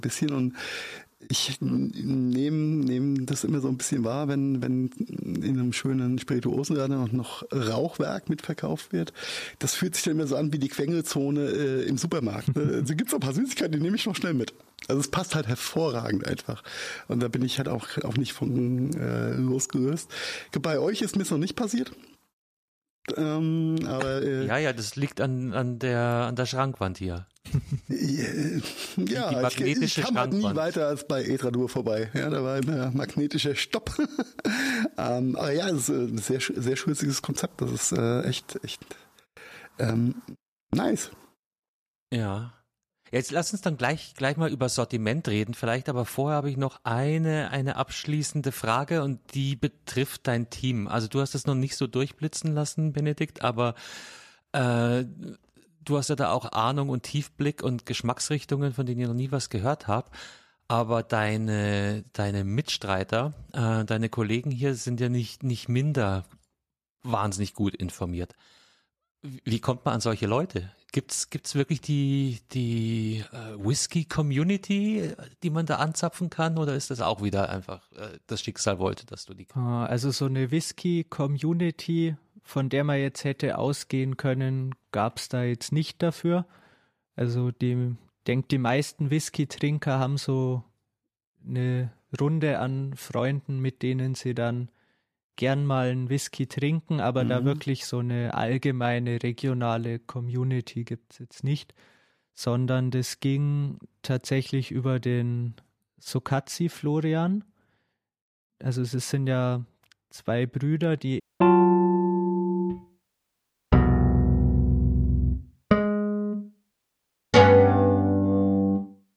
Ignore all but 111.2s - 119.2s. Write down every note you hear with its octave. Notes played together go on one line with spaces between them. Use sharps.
F#3 F4 A5
C2 F2 B2
G#3
G2 B3 C#4